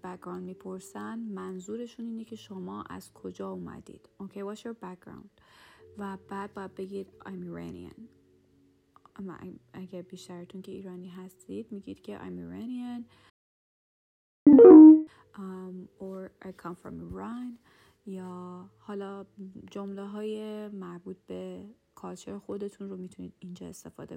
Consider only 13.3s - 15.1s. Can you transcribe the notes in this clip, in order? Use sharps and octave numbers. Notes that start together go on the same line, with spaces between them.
D4
C4
A#4
F#4
D#4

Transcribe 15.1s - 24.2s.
um, or I come from Iran یا حالا جمله های مربوط به کالچر خودتون رو می‌تونید اینجا استفاده